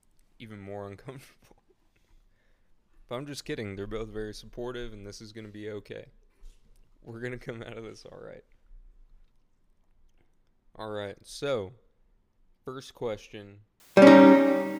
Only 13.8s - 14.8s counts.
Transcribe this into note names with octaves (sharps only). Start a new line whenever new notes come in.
G3 C#4 D#4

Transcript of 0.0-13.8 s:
even more uncomfortable. But I'm just kidding. They're both very supportive, and this is going to be okay. We're going to come out of this all right. All right. So, first question.